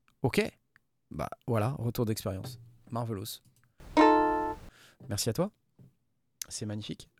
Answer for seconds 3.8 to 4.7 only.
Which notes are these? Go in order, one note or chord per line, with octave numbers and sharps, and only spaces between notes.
D#4 F4 A4